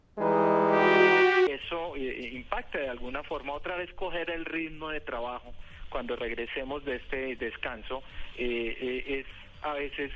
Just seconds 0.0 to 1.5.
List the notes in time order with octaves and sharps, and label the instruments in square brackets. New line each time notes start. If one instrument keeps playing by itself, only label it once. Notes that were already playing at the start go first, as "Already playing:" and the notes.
[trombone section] E3 G3 G#3 [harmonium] D#4 B4
[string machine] F#4 [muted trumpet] G4